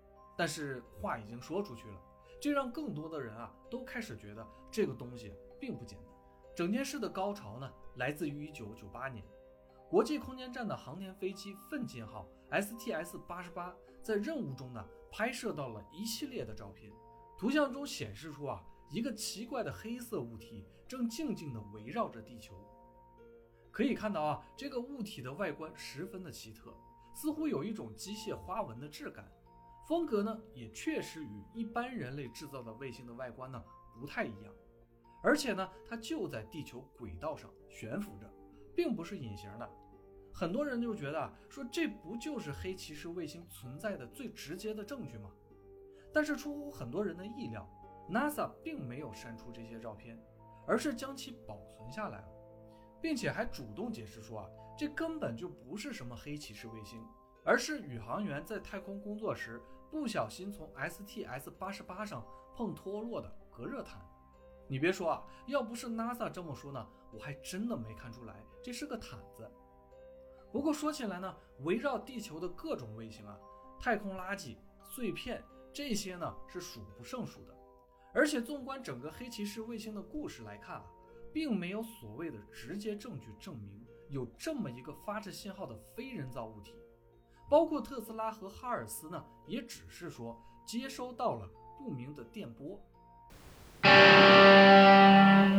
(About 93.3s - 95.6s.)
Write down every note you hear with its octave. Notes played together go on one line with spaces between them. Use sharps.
G3 C#4